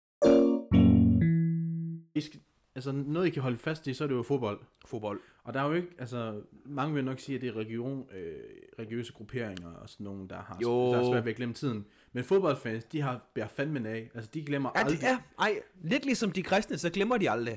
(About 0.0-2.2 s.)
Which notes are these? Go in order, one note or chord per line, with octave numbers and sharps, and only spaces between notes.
A#3 C#4 F4 A#4 C#5 D5
F2 A2 F#3 A#3 C#4
E3